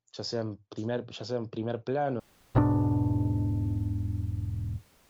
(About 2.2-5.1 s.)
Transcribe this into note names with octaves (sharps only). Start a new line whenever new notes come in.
E1 G#2 B2 D4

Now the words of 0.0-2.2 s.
ya sea en primer, ya sea en primer plano,